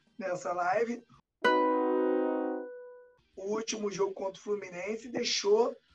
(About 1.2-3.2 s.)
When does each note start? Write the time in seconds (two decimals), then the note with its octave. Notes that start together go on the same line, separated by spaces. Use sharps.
1.44 C4 D#4 F#4 B4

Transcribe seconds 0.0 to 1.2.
nessa live.